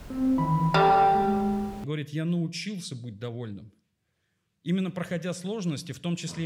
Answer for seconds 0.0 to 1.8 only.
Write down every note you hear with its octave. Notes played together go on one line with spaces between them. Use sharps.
C4
D#3 E3 B5
G3 A4
G#3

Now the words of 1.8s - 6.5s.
говорит, я научился быть довольным. Именно проходя сложности, в том числе